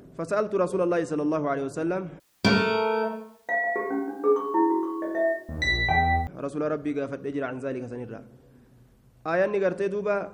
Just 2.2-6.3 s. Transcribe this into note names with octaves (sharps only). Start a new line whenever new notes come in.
A3 A#4
F5
F5
G4
C#4
D4
G#4
C#6
E4
F#4
C#6
D#5
E5
D#2
A#1 B6
E2 G5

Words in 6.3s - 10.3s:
رسول ربي قافت أجرا عن ذلك aayanni gartee duuba